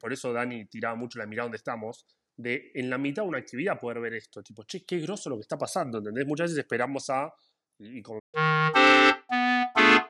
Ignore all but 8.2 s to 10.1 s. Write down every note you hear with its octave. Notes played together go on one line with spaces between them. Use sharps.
D#3
C4 D4 G4 A4 C5
B3
A3 B3 D4 F4 G#4 A4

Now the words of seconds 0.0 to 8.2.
por eso Dani tiraba mucho la mirada donde estamos, de en la mitad de una actividad poder ver esto, tipo, che, qué groso lo que está pasando, ¿entendés? Muchas veces esperamos a, y como